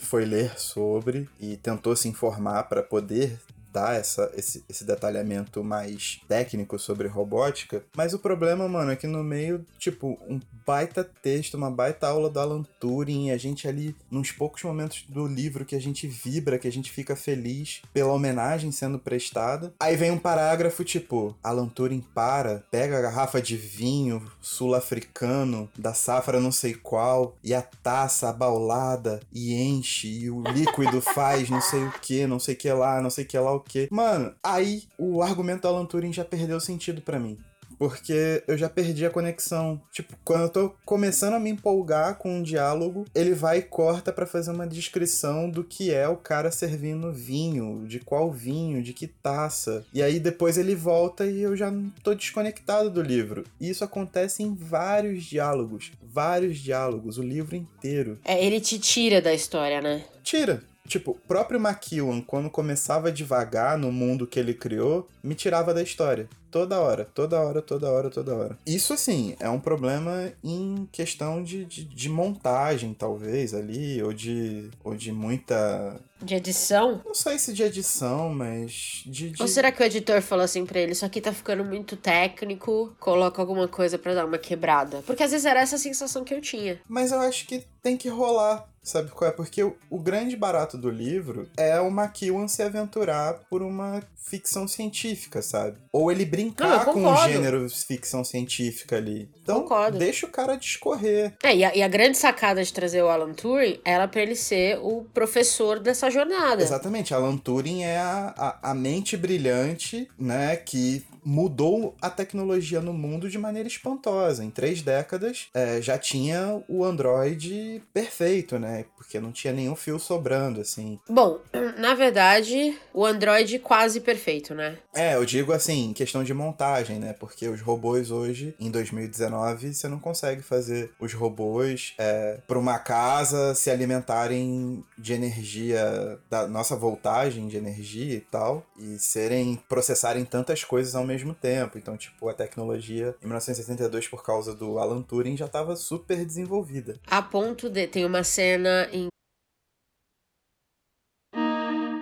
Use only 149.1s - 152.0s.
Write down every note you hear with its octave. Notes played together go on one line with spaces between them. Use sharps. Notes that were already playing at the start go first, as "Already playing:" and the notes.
A#3 D#4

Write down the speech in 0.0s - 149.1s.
foi ler sobre e tentou se informar para poder dar essa, esse, esse detalhamento mais técnico sobre robótica. Mas o problema, mano, é que no meio, tipo, um baita texto, uma baita aula do Alan Turing, a gente ali, nos poucos momentos do livro que a gente vibra, que a gente fica feliz pela homenagem sendo prestada. Aí vem um parágrafo tipo: Alan Turing para, pega a garrafa de vinho sul-africano da safra não sei qual e a taça abaulada e enche e o líquido faz não sei o que, não sei que lá, não sei que lá o que. Mano, aí o argumento do Alan Turing já perdeu sentido para mim porque eu já perdi a conexão. Tipo, quando eu tô começando a me empolgar com um diálogo, ele vai e corta para fazer uma descrição do que é o cara servindo vinho, de qual vinho, de que taça. E aí depois ele volta e eu já tô desconectado do livro. E isso acontece em vários diálogos, vários diálogos, o livro inteiro. É, ele te tira da história, né? Tira. Tipo, o próprio McEwan, quando começava devagar no mundo que ele criou, me tirava da história. Toda hora, toda hora, toda hora, toda hora. Isso, assim, é um problema em questão de, de, de montagem, talvez, ali, ou de, ou de muita de edição? Não sei se de edição, mas de, de... Ou será que o editor falou assim pra ele, isso aqui tá ficando muito técnico, coloca alguma coisa para dar uma quebrada? Porque às vezes era essa a sensação que eu tinha. Mas eu acho que tem que rolar. Sabe qual é? Porque o, o grande barato do livro é o McEwan se aventurar por uma ficção científica, sabe? Ou ele brincar Não, com o gênero ficção científica ali. Então, concordo. deixa o cara discorrer. É, e a, e a grande sacada de trazer o Alan Turing era para ele ser o professor dessa jornada. Exatamente. Alan Turing é a, a, a mente brilhante, né, que mudou a tecnologia no mundo de maneira espantosa. Em três décadas é, já tinha o Android perfeito, né? Porque não tinha nenhum fio sobrando, assim. Bom, na verdade, o Android quase perfeito, né? É, eu digo assim, questão de montagem, né? Porque os robôs hoje, em 2019, você não consegue fazer os robôs é, para uma casa se alimentarem de energia, da nossa voltagem de energia e tal, e serem processarem tantas coisas ao mesmo tempo. Então, tipo, a tecnologia em 1962, por causa do Alan Turing, já estava super desenvolvida. A ponto de. Tem uma cena em